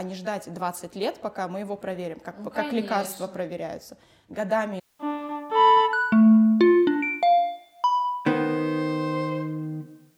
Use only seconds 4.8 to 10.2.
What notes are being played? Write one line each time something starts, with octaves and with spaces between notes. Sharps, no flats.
D4
A4 B5
F#6
A3
F4
D4
D7
F5
B5
D#3 B3 C5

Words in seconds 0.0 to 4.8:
а не ждать 20 лет, пока мы его проверим, как, ну, как лекарства проверяются годами